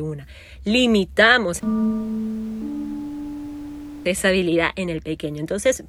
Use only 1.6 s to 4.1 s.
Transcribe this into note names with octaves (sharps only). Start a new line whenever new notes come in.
A3
D4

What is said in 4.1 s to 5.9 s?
esa habilidad en el pequeño. Entonces